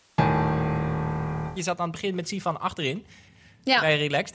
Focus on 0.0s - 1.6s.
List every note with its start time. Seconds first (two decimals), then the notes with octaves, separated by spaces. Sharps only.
0.18 D#1 A2 D#3 G#5 A5